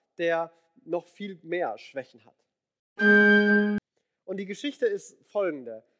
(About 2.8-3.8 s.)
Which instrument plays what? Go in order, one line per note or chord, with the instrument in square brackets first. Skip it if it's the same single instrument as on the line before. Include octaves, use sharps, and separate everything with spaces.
[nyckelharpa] G#3 [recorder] G6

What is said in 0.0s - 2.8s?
der noch viel mehr Schwächen hat.